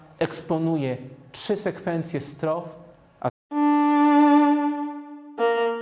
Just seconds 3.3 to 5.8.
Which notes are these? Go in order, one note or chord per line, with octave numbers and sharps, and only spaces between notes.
D4
A#3